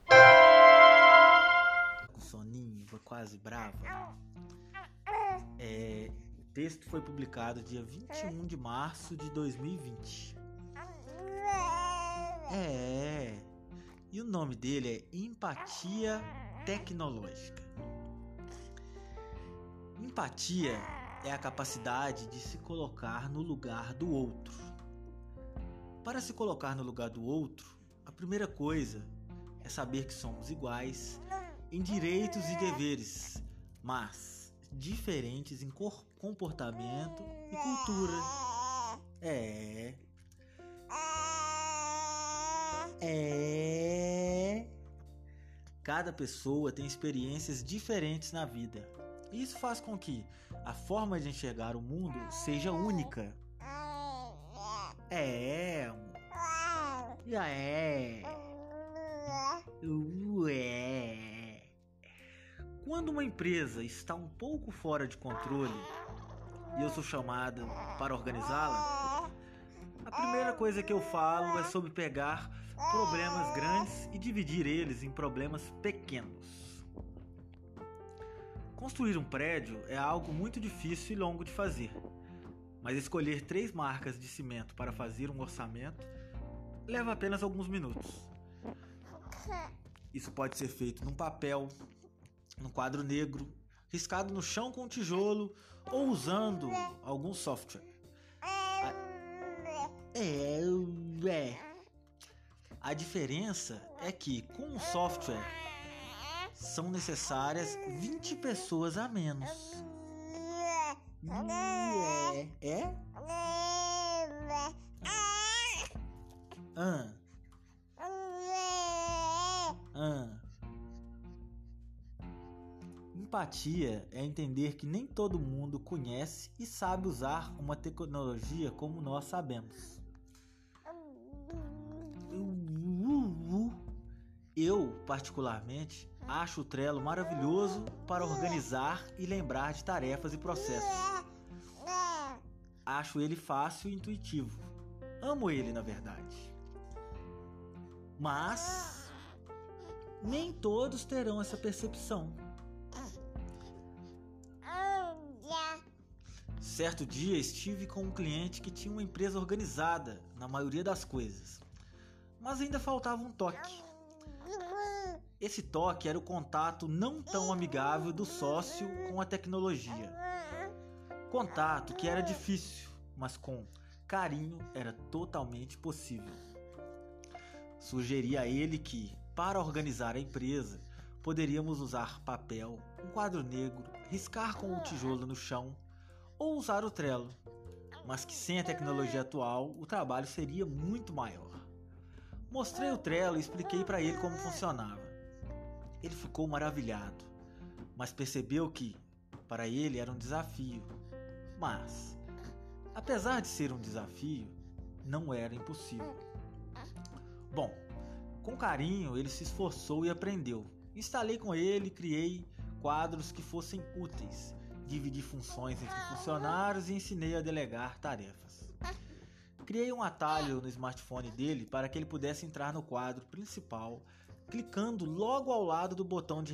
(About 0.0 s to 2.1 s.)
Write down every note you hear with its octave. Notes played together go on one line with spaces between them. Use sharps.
D4 E4 C5 E5 F5 G5 C6